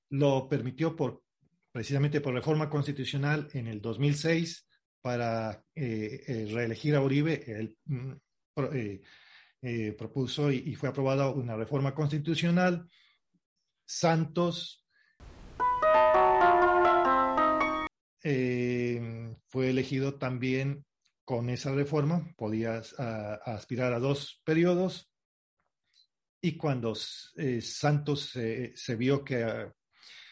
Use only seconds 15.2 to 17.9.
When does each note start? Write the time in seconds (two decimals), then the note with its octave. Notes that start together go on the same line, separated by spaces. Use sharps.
15.60 B4
15.82 D#5
15.94 A5
16.14 F#3
16.41 F4
16.62 F4
16.85 E5
17.05 C4
17.37 D#4
17.60 C#6